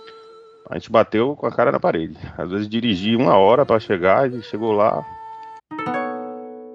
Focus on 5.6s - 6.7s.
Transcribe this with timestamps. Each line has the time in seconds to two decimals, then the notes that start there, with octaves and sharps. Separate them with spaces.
5.71 D#4
5.78 A4
5.86 B3
5.94 C#5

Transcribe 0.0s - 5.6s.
a gente bateu com a cara na parede. Às vezes dirigi uma hora para chegar e chegou lá,